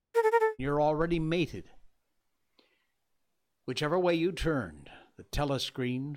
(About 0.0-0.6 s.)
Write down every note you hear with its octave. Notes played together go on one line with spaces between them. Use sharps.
A#4
A4
A#4
A4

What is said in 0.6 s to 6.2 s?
you're already mated. Whichever way you turned, the telescreen